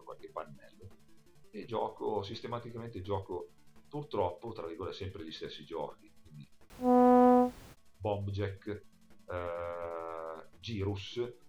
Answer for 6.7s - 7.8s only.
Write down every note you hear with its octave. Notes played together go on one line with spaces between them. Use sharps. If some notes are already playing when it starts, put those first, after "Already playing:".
B3